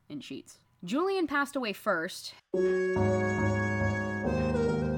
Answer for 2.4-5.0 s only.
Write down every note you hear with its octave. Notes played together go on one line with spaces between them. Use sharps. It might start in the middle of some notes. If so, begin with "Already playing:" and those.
F#3 C#5
G#2
G#2
G#2
D#2 C5
B4
A#4
D#2
C5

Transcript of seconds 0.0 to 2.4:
in sheets. Julian passed away first,